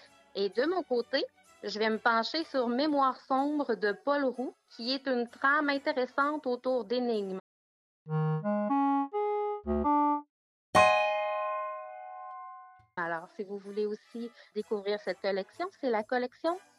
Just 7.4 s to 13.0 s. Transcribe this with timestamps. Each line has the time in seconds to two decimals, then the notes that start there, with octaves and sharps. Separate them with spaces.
8.09 D#3
8.42 G#3
8.70 C#4
9.14 G#4
9.66 D2
9.84 D4
10.75 D#5 F#5 G#5 C6 D#7